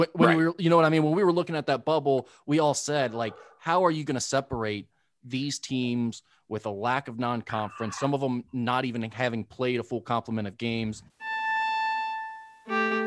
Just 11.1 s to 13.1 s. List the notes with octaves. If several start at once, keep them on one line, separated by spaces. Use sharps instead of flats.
A5
A3 G4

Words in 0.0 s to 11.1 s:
When, when Right. we were, you know what I mean? When we were looking at that bubble, we all said like, how are you going to separate these teams with a lack of non-conference? Some of them not even having played a full complement of games.